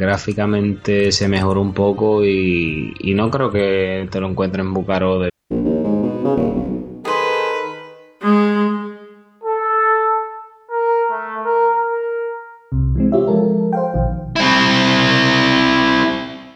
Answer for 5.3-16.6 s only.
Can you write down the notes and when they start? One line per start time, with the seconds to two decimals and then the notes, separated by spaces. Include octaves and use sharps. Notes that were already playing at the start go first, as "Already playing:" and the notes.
5.51 A#1
5.64 D#2
5.84 G#2
6.02 B2
6.24 C#3
6.36 D#1
6.56 B1
7.05 D#3 G#4 A4 B4 C5
8.22 G#3
9.44 A4
10.70 A#4
11.11 A3
11.45 A#4
11.74 A#4
12.72 C2 C3
12.95 E3 G#3 C4
13.12 F4 G4 C#5 E5
13.27 F3 G#3 A4 A#4
13.73 C5 F5 G5
13.94 A#1 B2 D#3 F3
14.36 C4 E4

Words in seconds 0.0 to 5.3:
gráficamente se mejoró un poco y, no creo que te lo encuentres en Bucaro de